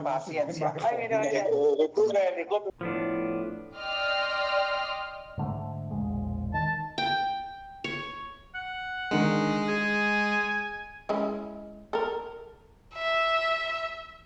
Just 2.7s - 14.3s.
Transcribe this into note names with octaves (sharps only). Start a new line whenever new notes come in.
A2 F3 B3 D4
D5 D#5 G5 C6 F6
G#2 D3 A3
E1 A#1 G#3
D#3 A5
G5
C#5
F#5
D3 D#3 G#3
G#4 G#5
G#3 C#4 E4
A4 A#4
E5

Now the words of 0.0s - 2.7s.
paciencia. Ay, mira, mira. Eh, disculpe, disculpe,